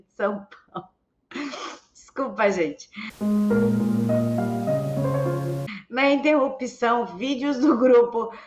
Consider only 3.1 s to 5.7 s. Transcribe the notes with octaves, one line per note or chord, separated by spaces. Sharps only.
G#3
A#2 A#4
A#2
A#2 D#5
G3 F5
C#3 D#5
C#3 C#5
C5
C#5
F3 F4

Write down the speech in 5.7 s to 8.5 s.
na interrupção, vídeos do grupo